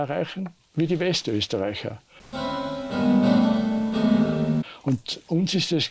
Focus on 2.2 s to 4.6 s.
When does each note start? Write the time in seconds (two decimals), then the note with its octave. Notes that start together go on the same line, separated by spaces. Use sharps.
2.33 C4 C#4 E4 B4
2.90 G2 D#3 G#3 B3
3.22 C#3 E3 A3 B3 C4 D4
3.43 A3
3.92 B1 C3 E3 G#3 A3 D#5
4.17 D#2